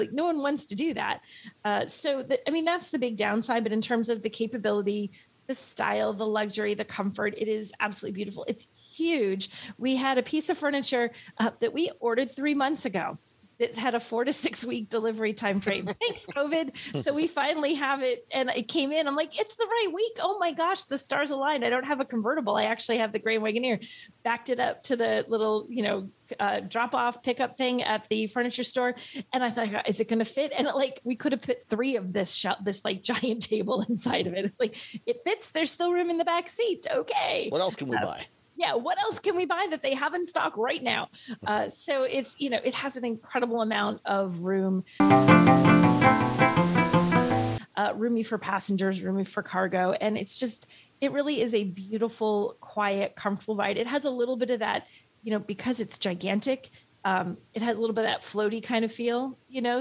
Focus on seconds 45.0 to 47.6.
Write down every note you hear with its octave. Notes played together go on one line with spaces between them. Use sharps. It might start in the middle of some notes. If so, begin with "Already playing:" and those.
Already playing: G3 D4
C3
F3 A3 D4
C3
F3 A3 D4
B2
A3 C4 E4
B2
A3 C4 E4
F3
B3 E4
F3
B3 E4
A2